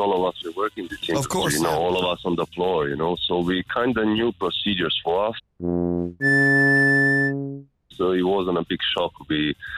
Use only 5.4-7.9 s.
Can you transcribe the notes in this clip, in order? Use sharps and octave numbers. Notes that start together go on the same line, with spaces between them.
F2
C#3 A6